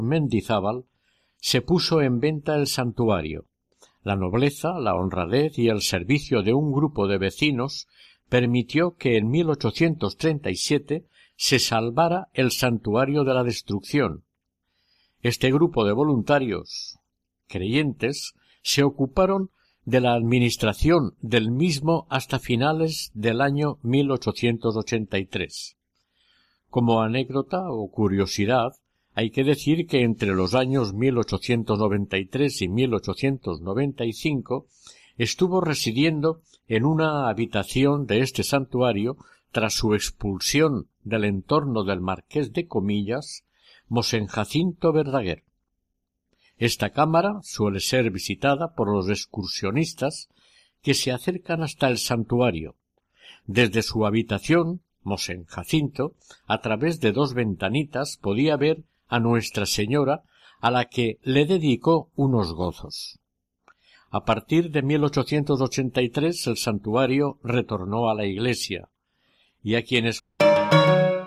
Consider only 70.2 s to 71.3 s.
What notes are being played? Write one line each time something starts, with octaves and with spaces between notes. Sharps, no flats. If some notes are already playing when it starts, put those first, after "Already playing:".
G#2 D5
G#2
D#3 C#5
F#3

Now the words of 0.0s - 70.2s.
Mendizábal se puso en venta el santuario, la nobleza, la honradez y el servicio de un grupo de vecinos permitió que en 1837 se salvara el santuario de la destrucción. Este grupo de voluntarios creyentes se ocuparon de la administración del mismo hasta finales del año 1883. Como anécdota o curiosidad, hay que decir que entre los años 1893 y 1895 estuvo residiendo en una habitación de este santuario tras su expulsión del entorno del marqués de Comillas, Mosén Jacinto Verdaguer. Esta cámara suele ser visitada por los excursionistas que se acercan hasta el santuario. Desde su habitación, Mosén Jacinto, a través de dos ventanitas podía ver a Nuestra Señora, a la que le dedicó unos gozos. A partir de 1883 el santuario retornó a la iglesia, y a quienes